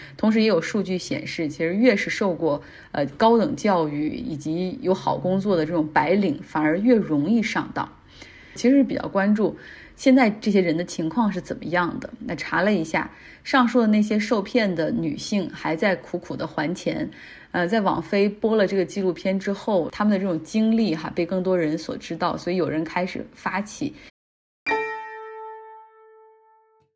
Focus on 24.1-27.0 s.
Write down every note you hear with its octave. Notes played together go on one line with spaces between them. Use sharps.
A4 A#6 D7